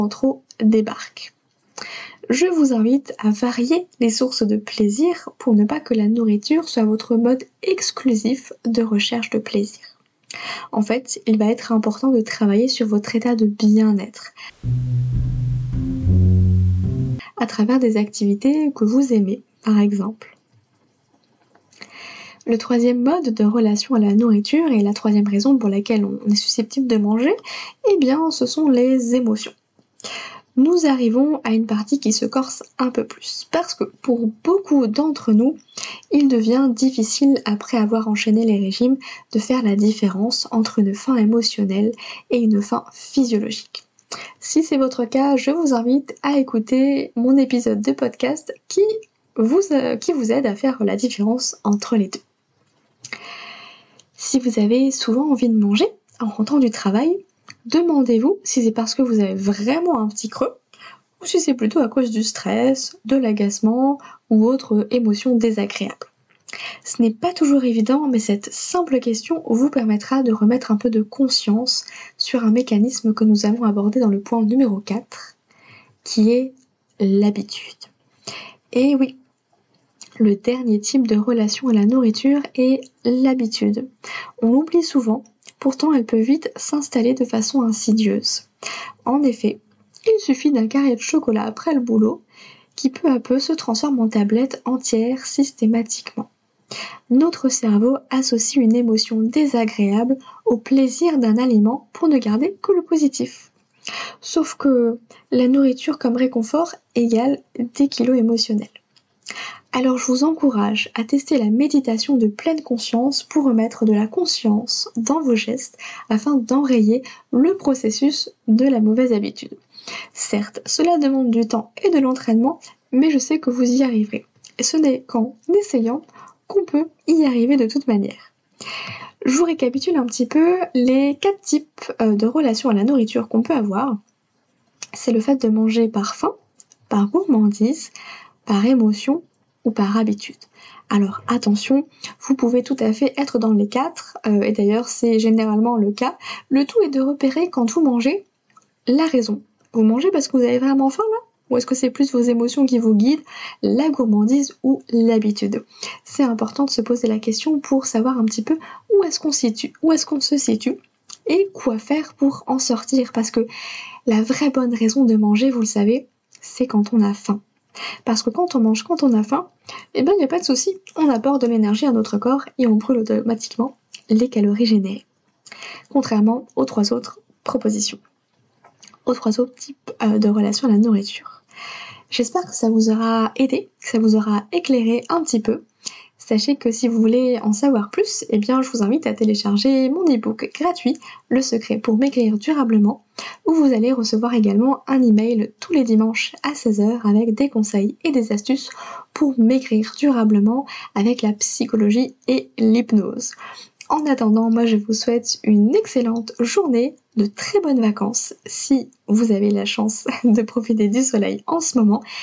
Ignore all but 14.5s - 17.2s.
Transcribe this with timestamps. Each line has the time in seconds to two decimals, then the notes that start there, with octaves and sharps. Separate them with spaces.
14.63 B2
15.13 B2 D3
15.73 F2
16.02 F#2 F#3
16.84 C3 A#3